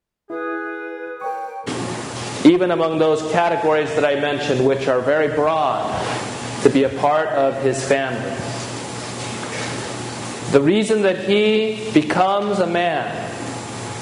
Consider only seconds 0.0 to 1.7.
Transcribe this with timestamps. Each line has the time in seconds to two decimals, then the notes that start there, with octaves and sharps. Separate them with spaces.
0.30 E4 G#4 B4
1.21 A#4 C#5 G5 C#6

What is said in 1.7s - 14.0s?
even among those categories that I mentioned, which are very broad, to be a part of His family. The reason that he becomes a man,